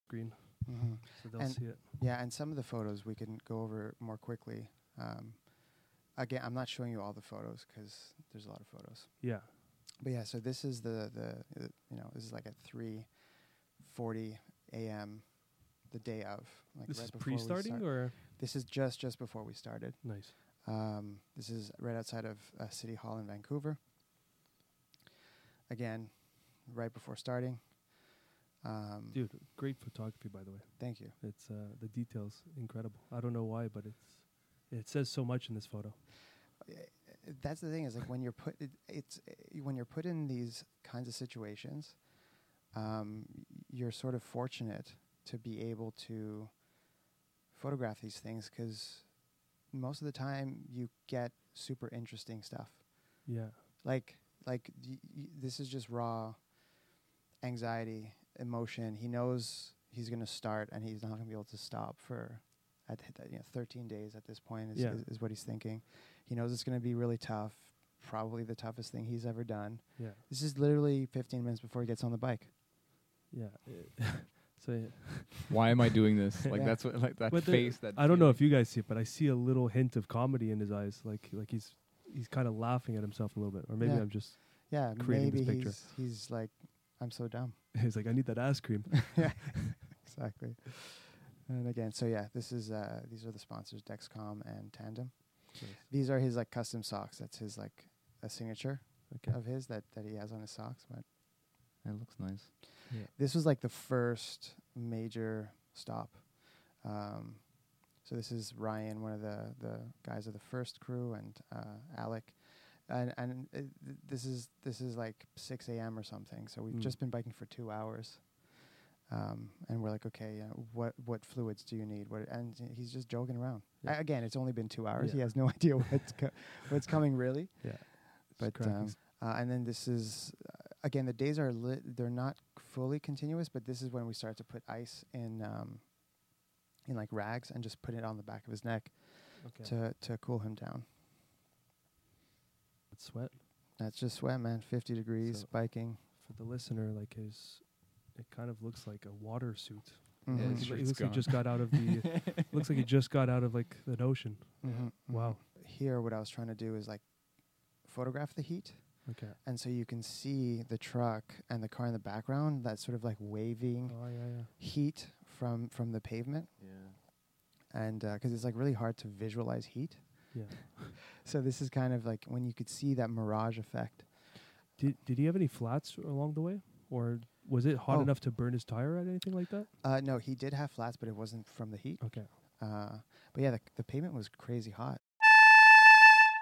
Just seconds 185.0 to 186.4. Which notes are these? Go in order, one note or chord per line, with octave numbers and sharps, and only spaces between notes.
A5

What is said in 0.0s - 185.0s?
Screen, mm-hmm. so they'll And- see it. Yeah, and some of the photos we can go over more quickly. Um, again, I'm not showing you all the photos because there's a lot of photos. Yeah. But yeah, so this is the the uh, you know this is like at 3:40 a.m. the day of like this right is pre-starting start. or This is just just before we started. nice. Um, this is right outside of uh, City Hall in Vancouver. Again, right before starting. Um, Dude, great photography by the way. thank you. It's uh, the details incredible. I don't know why, but it's it says so much in this photo. that's the thing is like when you're put it, it's uh, when you're put in these kinds of situations um, you're sort of fortunate to be able to photograph these things because most of the time you get super interesting stuff Yeah. like like y- y- this is just raw anxiety emotion he knows he's going to start and he's not going to be able to stop for at at, you know 13 days at this point is, Yeah. is, is what he's thinking he knows it's going to be really tough probably the toughest thing he's ever done Yeah. this is literally 15 minutes before he gets on the bike Yeah. so yeah. Why am I doing this? Like Yeah. that's what like that But the- face. That I don't know if you guys see it, but I see a little hint of comedy in his eyes, like like he's he's kind of laughing at himself a little bit, or maybe Yeah. I'm just yeah creating maybe this picture. he's he's like i'm so dumb he's like I need that ice cream. yeah exactly And again, so yeah, this is uh, these are the sponsors, Dexcom and Tandem. Nice. These are his like custom socks. That's his like a signature Okay. of his that, that he has on his socks. But It looks nice. this was like the first major stop. Um, so this is Ryan, one of the, the guys of the first crew, and uh, Alec, and and uh, th- this is this is like 6 a.m. or something. So we've Mm. just been biking for two hours, um, and we're like, okay, uh, what what fluids do you need? What and he's just joking around. Yeah. A- again, it's only been two hours. He has no idea what's co- what's coming really. Yeah. But um, uh, and then this is uh, again the days are lit. They're not fully continuous, but this is when we start to put ice in um, in like rags and just put it on the back of his neck okay. to to cool him down. It's sweat That's just sweat, man. Fifty degrees So- biking. for the listener. Like his, it kind of looks like a water suit. Mhm. Yeah, Like, his he- he shirt's looks like he just got out of the. looks like he just got out of like an ocean. Mhm, Wow. mhm. Here, what I was trying to do is like photograph the heat, Okay. and so you can see the truck and the car in the background. That sort of like waving Oh yeah, yeah. heat from from the pavement, Yeah. and because it's like really hard to visualize heat. Yeah. So this is kind of like when you could see that mirage effect. Did Did he have any flats along the way, or was it hot Oh. enough to burn his tire or anything like that? Uh, no, he did have flats, but it wasn't from the heat. Okay. Uh, but yeah, the, the pavement was crazy hot.